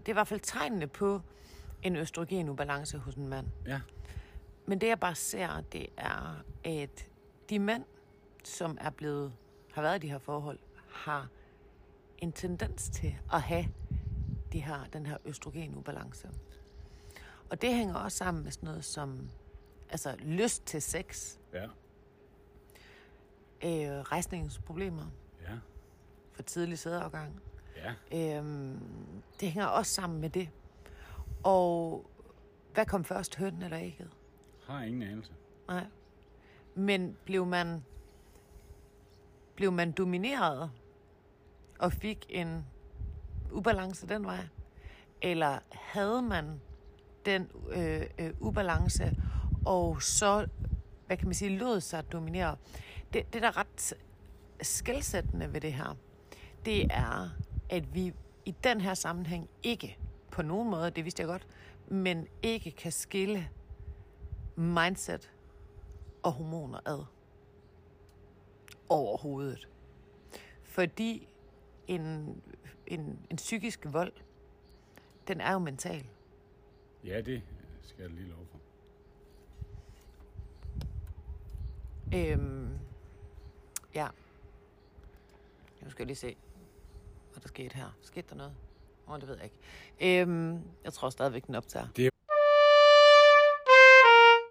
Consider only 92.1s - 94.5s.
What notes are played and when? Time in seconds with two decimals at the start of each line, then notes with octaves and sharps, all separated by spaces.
92.31 D5
93.68 C5
94.04 A#4